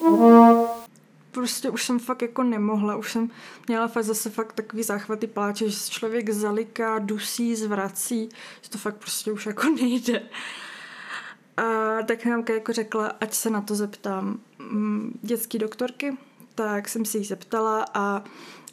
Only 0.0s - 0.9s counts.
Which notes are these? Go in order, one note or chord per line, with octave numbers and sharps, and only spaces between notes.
E4
G#3
A#3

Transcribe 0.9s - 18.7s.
prostě už jsem fakt jako nemohla, už jsem měla fakt zase fakt takový záchvaty pláče, že se člověk zaliká, dusí, zvrací, že to fakt prostě už jako nejde. A tak nám jako řekla, ať se na to zeptám mm, dětský doktorky, tak jsem si jí zeptala a, a